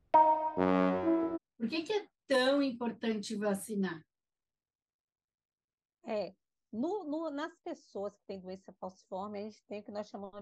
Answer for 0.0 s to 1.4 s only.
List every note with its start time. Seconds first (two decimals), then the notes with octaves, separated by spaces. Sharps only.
0.14 D#4
0.58 F#2
1.03 E4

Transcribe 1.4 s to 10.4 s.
por que, que é tão importante vacinar? É, no, no, nas pessoas que têm doença falciforme, a gente tem o que nós chamamos